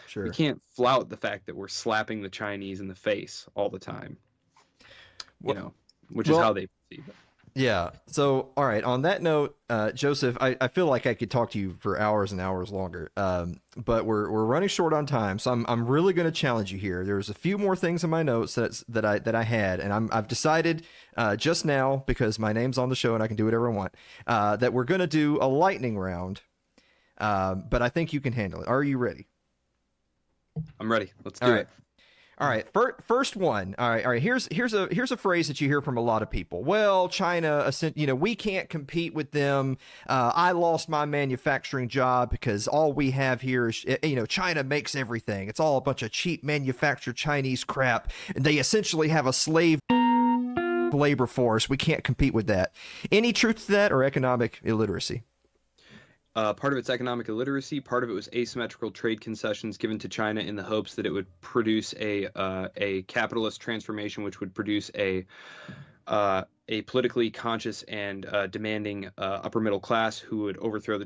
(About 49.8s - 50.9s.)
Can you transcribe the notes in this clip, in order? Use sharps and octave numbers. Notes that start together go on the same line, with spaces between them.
B3 A#5
F4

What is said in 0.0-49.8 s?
Sure. We can't flout the fact that we're slapping the Chinese in the face all the time. Well- you know, which well- is how they perceive it. Yeah. So, all right. On that note, uh, Joseph, I, I feel like I could talk to you for hours and hours longer. Um, but we're we're running short on time, so I'm I'm really going to challenge you here. There's a few more things in my notes that that I that I had, and I'm I've decided uh, just now because my name's on the show and I can do whatever I want uh, that we're going to do a lightning round. Um, but I think you can handle it. Are you ready? I'm ready. Let's do All right. it. All right, fir- first one. All right, all right. Here's here's a here's a phrase that you hear from a lot of people. Well, China, you know, we can't compete with them. Uh, I lost my manufacturing job because all we have here is, eh, you know, China makes everything. It's all a bunch of cheap manufactured Chinese crap, and they essentially have a slave